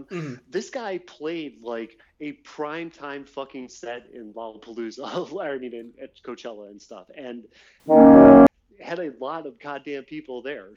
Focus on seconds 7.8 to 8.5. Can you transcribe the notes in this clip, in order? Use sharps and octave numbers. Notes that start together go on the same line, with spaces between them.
D#3 A#3 C#4
F#2